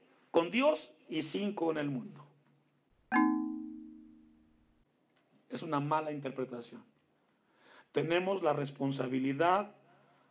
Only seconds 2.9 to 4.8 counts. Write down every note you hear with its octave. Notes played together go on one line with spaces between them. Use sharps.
A#3 C4 D#4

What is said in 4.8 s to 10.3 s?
Es una mala interpretación. Tenemos la responsabilidad